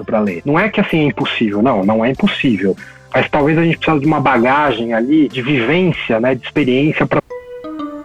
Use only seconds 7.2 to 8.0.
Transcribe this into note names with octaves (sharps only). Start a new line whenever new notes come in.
B4
D#4
D4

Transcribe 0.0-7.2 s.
para ler. Não é que assim é impossível, não, não é impossível. Mas talvez a gente precise de uma bagagem ali, de vivência, né, de experiência para